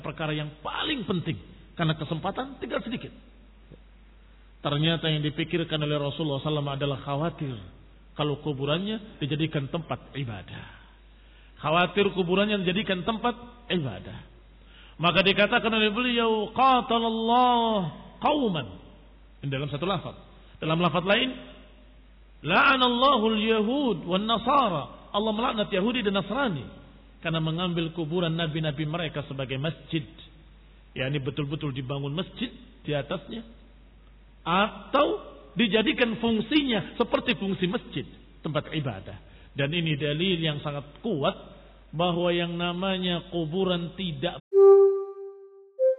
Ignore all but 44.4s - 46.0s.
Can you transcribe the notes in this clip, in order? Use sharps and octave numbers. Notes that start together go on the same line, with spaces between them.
G4
C5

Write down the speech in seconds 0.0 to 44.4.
perkara yang paling penting karena kesempatan tinggal sedikit. Ternyata yang dipikirkan oleh Rasulullah SAW adalah khawatir kalau kuburannya dijadikan tempat ibadah. Khawatir kuburannya dijadikan tempat ibadah. Maka dikatakan oleh beliau qatalallah qauman. Dalam satu lafaz. Dalam lafaz lain La'anallahu al-yahud wan nasara. Allah melaknat Yahudi dan Nasrani karena mengambil kuburan nabi-nabi mereka sebagai masjid. Ya ini betul-betul dibangun masjid di atasnya atau dijadikan fungsinya seperti fungsi masjid, tempat ibadah. Dan ini dalil yang sangat kuat bahwa yang namanya kuburan tidak